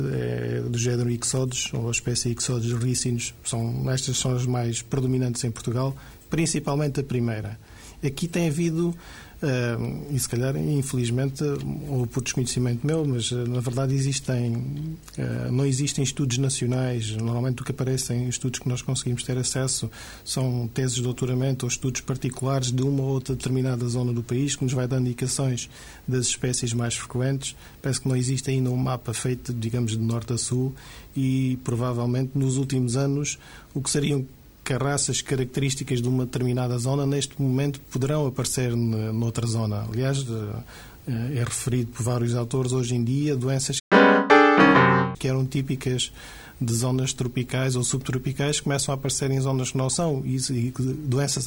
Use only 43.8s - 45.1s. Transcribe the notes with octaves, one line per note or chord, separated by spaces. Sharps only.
G3 G#3 B3 C#4
D4 G#4 A4 G5
C2 D#3 C#4
F#2 C3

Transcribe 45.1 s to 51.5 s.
que eram típicas de zonas tropicais ou subtropicais começam a aparecer em zonas que não são e, doenças